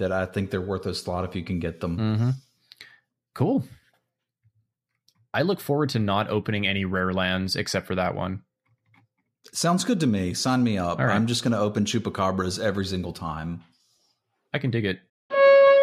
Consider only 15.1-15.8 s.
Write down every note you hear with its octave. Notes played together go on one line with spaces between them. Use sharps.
C#5